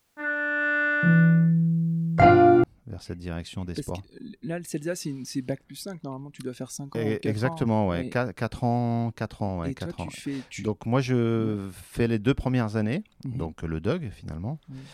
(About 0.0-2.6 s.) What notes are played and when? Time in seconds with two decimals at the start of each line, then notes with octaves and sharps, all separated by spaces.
0.18 D4
1.03 E3
2.20 G2 B2 D4 F4 F5 D6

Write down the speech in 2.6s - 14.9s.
vers cette direction des Parce sports. là, le CELSA, c'est bac plus 5. Normalement, tu dois faire 5 ans. Et- exactement, ans. ouais. Et, 4, ans, 4 ans, ouais, et toi, quatre ans. tu fais. Tu... Donc moi je fais les deux premières années, Mhm. donc le DOG finalement, Mhm.